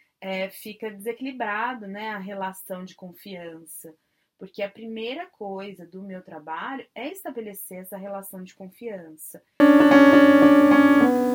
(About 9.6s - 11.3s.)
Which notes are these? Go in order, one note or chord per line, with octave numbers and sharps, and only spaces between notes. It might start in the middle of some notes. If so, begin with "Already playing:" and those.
Already playing: C#4 D4
D4
C#4
D4
D4
C#4
B3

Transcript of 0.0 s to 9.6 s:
é, fica desequilibrado né, a relação de confiança. Porque a primeira coisa do meu trabalho é estabelecer essa relação de confiança.